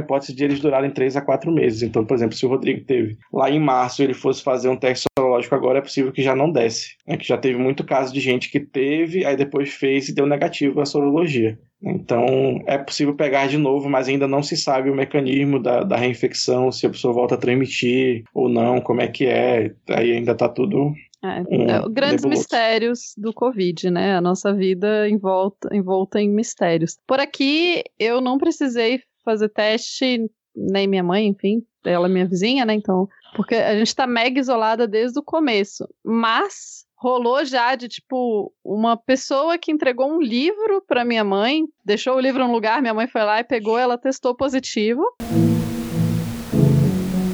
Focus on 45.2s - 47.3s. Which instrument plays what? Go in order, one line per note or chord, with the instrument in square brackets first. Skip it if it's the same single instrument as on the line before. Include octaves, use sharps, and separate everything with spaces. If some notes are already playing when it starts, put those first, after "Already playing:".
Already playing: [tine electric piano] A#3
A2 E3
A2 E3
F#2 C#3 E3 A3
F#3
F#3